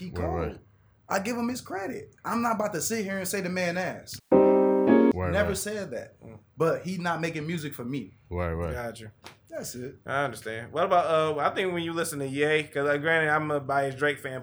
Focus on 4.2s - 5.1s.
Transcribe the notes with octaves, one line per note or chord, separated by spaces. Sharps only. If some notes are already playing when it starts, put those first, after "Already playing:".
G3 C4 D#4 G4 C5
A#3 C#4 F4 G#4 C#5